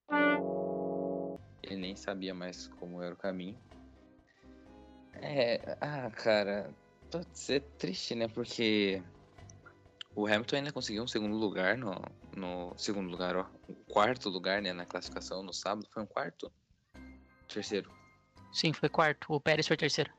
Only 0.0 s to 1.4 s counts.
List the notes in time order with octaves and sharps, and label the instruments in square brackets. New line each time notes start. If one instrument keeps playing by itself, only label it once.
[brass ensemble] F#2 C#3 E3 D4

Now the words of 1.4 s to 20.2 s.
Ele nem sabia mais como era o caminho. É, ah, cara, pode ser triste, né? Porque o Hamilton ainda conseguiu um segundo lugar no, no segundo lugar, ó, um quarto lugar, né, na classificação no sábado. Foi um quarto? Terceiro. Sim, foi quarto. O Pérez foi terceiro.